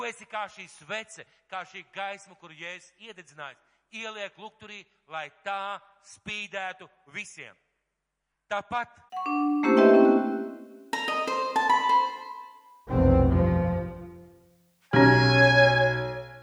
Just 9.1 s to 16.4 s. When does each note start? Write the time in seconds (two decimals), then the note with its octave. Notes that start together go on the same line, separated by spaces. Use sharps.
9.12 F#5 C#6
9.26 D4
9.63 A3 A#3 C#4 E4 G4 C5
9.77 G4 B4 D#5 E5 G5 C6
9.94 C4 C#4 E4
10.05 F#6
10.93 A#5
11.08 D#5
11.27 C5
11.56 A5
11.70 B5
11.89 C5
12.88 F1 B1 E2 C4
13.27 G2 F3
14.93 B1 C#4 G4 C#5 G#5